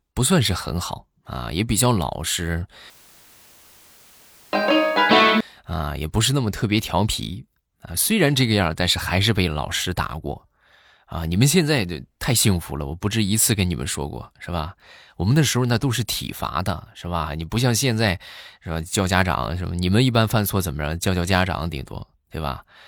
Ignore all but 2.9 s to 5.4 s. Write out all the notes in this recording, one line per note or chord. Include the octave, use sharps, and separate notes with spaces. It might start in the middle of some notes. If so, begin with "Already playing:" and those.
G#3 G5
D#4 C#5
A#4 B4 G#5
A3 D#4 E4 F#4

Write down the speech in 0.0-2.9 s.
不算是很好啊，也比较老实，